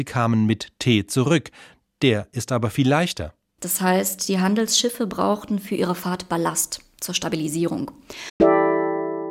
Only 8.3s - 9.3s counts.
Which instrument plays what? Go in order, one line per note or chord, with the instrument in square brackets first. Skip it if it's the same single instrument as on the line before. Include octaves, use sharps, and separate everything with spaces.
[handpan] E4 G4 A4 D5 E5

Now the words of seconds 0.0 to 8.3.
sie kamen mit Tee zurück. Der ist aber viel leichter. Das heißt, die Handelsschiffe brauchten für ihre Fahrt Ballast zur Stabilisierung.